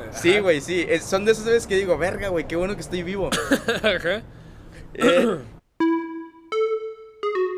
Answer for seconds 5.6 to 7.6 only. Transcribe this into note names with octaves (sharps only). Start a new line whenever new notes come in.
E4
A4
G#4
F#4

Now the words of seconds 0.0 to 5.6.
Sí, güey, sí. Es- son de esas veces que digo, verga, güey, qué bueno que estoy vivo. Ajá. Eh,